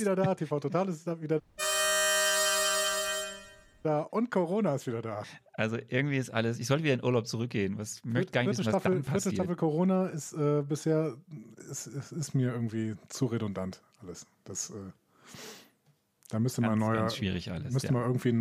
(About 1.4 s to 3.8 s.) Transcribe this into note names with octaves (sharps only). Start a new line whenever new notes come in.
G3 D#5